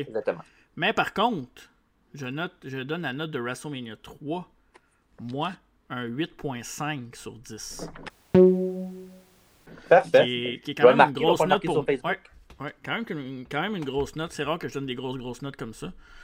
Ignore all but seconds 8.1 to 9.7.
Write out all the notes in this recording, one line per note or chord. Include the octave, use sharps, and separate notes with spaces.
F#3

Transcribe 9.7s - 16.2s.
Parfait. Qui est, qui est quand même marquer, grosse note pour. Ouais, ouais, quand, même, une- quand même une grosse note. C'est rare que je donne des grosses, grosses notes comme ça.